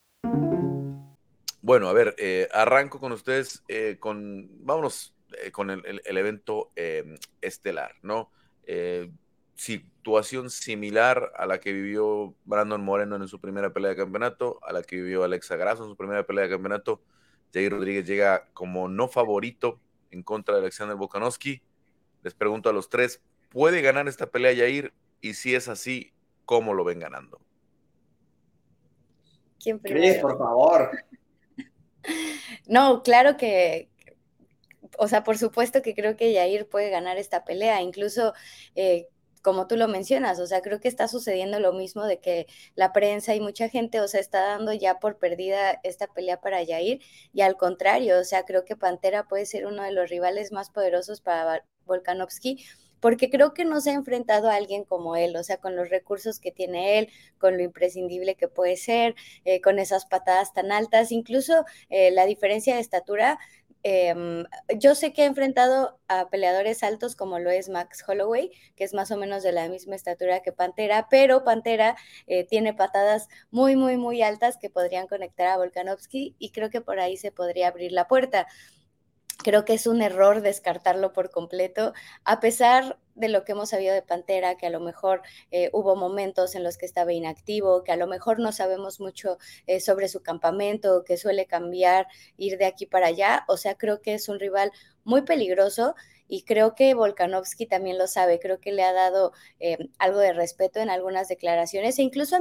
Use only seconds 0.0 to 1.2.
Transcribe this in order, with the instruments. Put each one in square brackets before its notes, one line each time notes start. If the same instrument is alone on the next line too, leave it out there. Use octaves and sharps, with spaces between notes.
[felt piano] A#3
D3
E4
F3
C#3